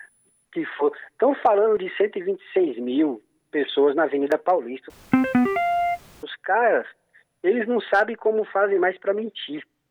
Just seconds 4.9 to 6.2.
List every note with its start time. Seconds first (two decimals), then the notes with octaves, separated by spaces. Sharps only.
5.13 C4
5.24 C5
5.35 B3
5.45 G4
5.56 F5